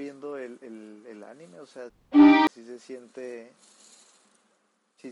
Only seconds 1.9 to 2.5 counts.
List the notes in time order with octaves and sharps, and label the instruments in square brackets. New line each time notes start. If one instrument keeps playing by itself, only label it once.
[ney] D4 [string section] D#4 G4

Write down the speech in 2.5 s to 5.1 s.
sí se siente, sí